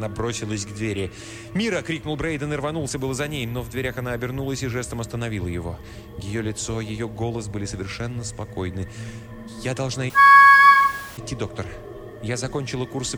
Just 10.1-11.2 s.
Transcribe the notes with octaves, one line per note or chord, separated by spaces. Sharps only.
C#6 G#6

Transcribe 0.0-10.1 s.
она бросилась к двери. «Мира!»— крикнул Брейден и рванулся было за ней, но в дверях она обернулась и жестом остановила его. Ее лицо, ее голос были совершенно спокойны. «Я должна